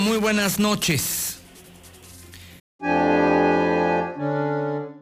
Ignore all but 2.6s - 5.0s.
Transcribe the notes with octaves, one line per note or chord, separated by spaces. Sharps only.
F2 A2 F3 D4 G4 G#5
D3 C#4 D4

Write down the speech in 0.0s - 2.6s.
Muy buenas noches.